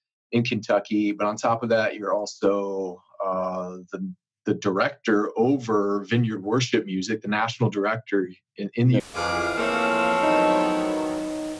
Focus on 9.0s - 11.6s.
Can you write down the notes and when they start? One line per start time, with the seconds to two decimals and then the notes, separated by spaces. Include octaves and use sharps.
9.14 F2 E3 G#4 F5 D6
9.58 F3 A3 A#3 C4 E4 C#5
10.23 D#3 F#3 B3 D#4